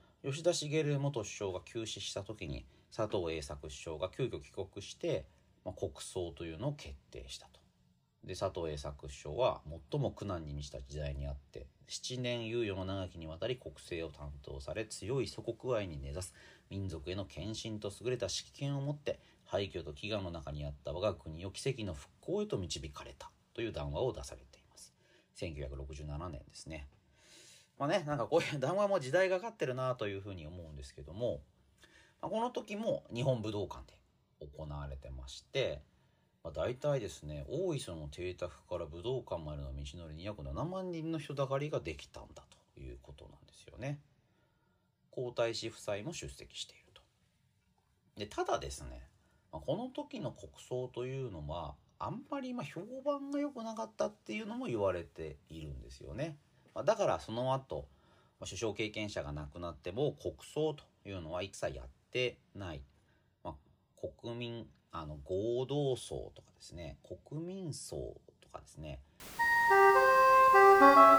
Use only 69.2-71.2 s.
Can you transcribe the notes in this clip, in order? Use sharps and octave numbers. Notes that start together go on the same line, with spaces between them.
A#5
G4
C5
G4
C#4
E5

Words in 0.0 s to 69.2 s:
吉田茂元首相が急死した時に佐藤栄作首相が急遽帰国して、まあ、国葬というのを決定したと で佐藤栄作首相は最も苦難に満ちた時代にあって7年猶予の長きにわたり国政を担当され強い祖国愛に根ざす 民族への献身と優れた指揮権を持って廃墟と飢餓の中にあった我が国を奇跡の復興へと導かれたという談話を出されています。1967年ですね。まあね、なんかこういう談話も時代がかってるなというふうに思うんですけども、まあ、この時も日本武道館で行われてまして、まあ、大体ですね大磯の邸宅から武道館までの道のりに約7万人の人だかりができたんだということなんですよね。皇太子夫妻も出席していると。でただですね、まあ、この時の国葬というのはあんまりま評判が良くなかったっていうのも言われているんですよね。ま、だからその後首相経験者が亡くなっても国葬というのは一切やってない。まあ、国民あの合同葬とかですね国民葬とかですね、